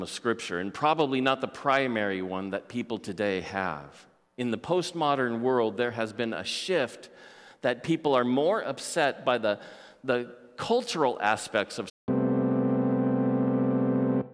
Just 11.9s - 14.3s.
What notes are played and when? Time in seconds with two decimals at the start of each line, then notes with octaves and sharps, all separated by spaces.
12.08 C3 G3 A3 B3 C4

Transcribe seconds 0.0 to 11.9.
of Scripture, and probably not the primary one that people today have. In the postmodern world, there has been a shift that people are more upset by the, the cultural aspects of